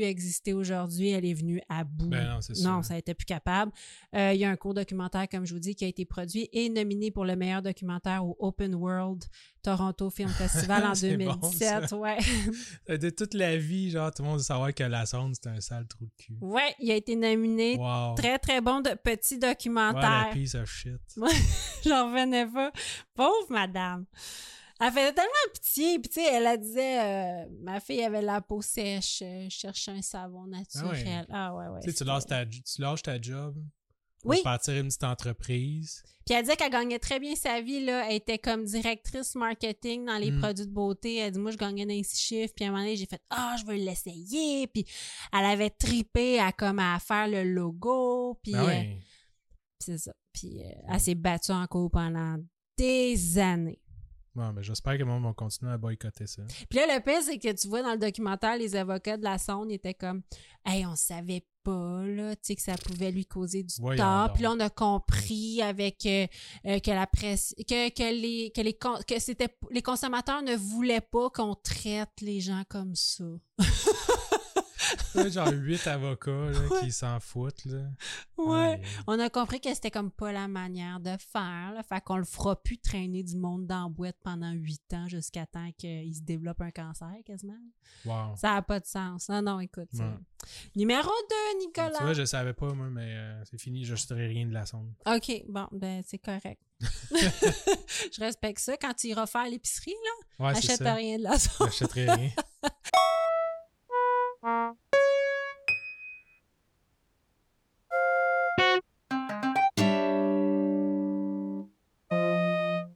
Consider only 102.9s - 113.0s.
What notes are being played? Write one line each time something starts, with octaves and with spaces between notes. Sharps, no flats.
E5 F#5 C#6
B4
A#3
C#5
D#7
C5 F5
F#4 C5
C4
G#3
C4
G5
G3 D4 C#5 E5
F3 D#5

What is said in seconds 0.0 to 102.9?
exister aujourd'hui. Elle est venue à bout. Ben non, Non, ça. n'était plus capable. Euh, il y a un court documentaire, comme je vous dis, qui a été produit et nominé pour le meilleur documentaire au Open World Toronto Film Festival en C'est bon, 2017. ça. ouais. De toute la vie, genre, tout le monde veut savoir que la sonde, c'est un sale trou de cul. ouais, il a été nominé. Wow. Très, très bon de petit What a documentaire. piece of shit. J'en revenais pas. Pauvre madame. Elle faisait tellement pitié. Puis, tu sais, elle, elle disait, euh, ma fille avait la peau sèche, euh, je cherchais un savon naturel. Ah ouais, ouais. Tu sais, tu lâches ta, tu lâches ta job pour Oui. partir une petite entreprise. Puis elle disait qu'elle gagnait très bien sa vie, là. Elle était comme directrice marketing dans les Mm. produits de beauté. Elle dit, moi, je gagnais dans six chiffres. Puis à un moment donné, j'ai fait, ah, je veux l'essayer. Puis elle avait tripé à comme à faire le logo. Puis Ben euh, oui. c'est ça. Puis euh, elle s'est battue en cours pendant des années. Bon, ben, j'espère que le monde va continuer à boycotter ça. Puis là, le pire, c'est que tu vois dans le documentaire, les avocats de la sonde étaient comme Hey, on savait pas là, tu sais, que ça pouvait lui causer du Voyons tort. donc. Puis là, on a compris avec euh, euh, que la presse que, que les que les que c'était les consommateurs ne voulaient pas qu'on traite les gens comme ça. Ouais, genre huit avocats là, qui s'en foutent. Là. Aïe. On a compris que c'était comme pas la manière de faire. Là. Fait qu'on le fera plus traîner du monde dans la boîte pendant huit ans jusqu'à temps qu'il se développe un cancer quasiment. Wow. Ça n'a pas de sens. Non, non, écoute. Ouais. Numéro 2, Nicolas. Tu vois, je savais pas, moi, mais euh, c'est fini, je n'achèterai rien de la sonde. OK, bon, ben c'est correct. je respecte ça. Quand tu iras faire l'épicerie, là, Ouais, achète rien de la sauce. J'achèterai rien.